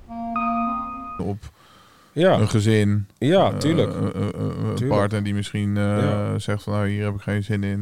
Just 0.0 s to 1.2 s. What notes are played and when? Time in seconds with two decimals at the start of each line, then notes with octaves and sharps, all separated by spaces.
0.09 A#3
0.35 A#3 D#6
0.67 C4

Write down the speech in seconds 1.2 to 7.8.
op ja, een gezin. ja, Eh, tuurlijk. een partner die misschien Ja. zegt van nou hier heb ik geen zin in.